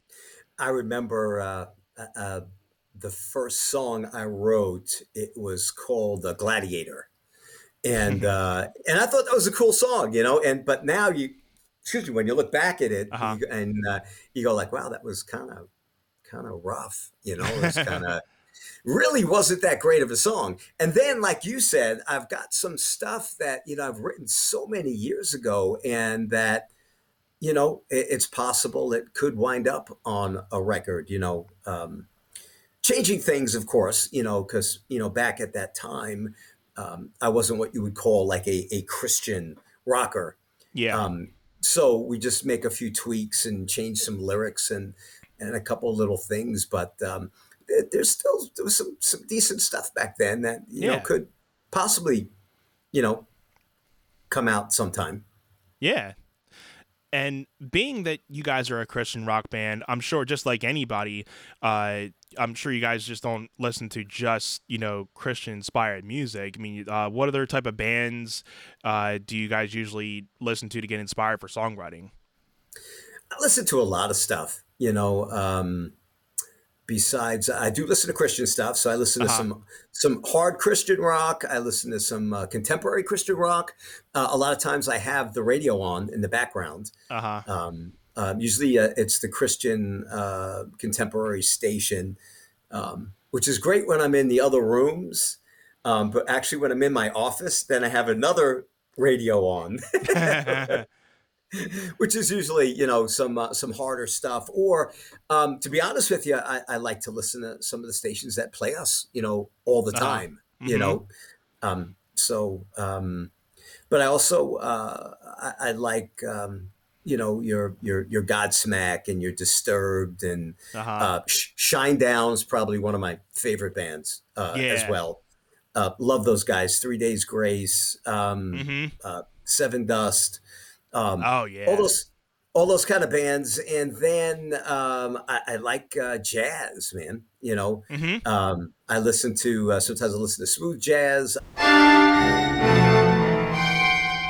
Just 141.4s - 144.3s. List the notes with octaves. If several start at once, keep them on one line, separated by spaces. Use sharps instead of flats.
D4 D#4 G4 D5 F5 A5
C#2 F#5 A#6
B2 F3 A3 F#5 A5
D#3 E3
F#5 G5 C6